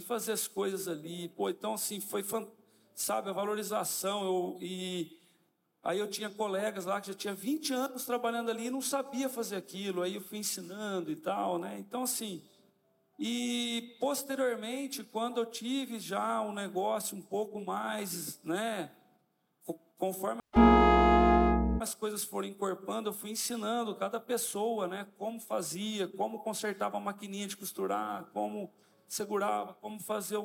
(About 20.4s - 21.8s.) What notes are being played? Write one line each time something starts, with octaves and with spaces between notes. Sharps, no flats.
B1 A#3 B3 E4 F4 G#4